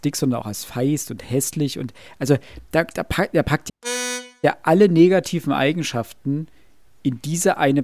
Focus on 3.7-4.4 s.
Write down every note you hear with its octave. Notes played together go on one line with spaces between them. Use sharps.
B3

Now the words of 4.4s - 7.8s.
ja alle negativen Eigenschaften in diese eine